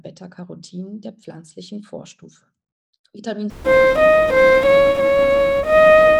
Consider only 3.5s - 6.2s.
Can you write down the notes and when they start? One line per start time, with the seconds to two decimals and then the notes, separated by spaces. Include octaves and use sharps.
3.67 C5
3.99 D#5
4.34 C5
4.67 C#5
5.00 C#5
5.67 D#5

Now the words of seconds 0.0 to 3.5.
Beta-Carotin der pflanzlichen Vorstufe. Vitamin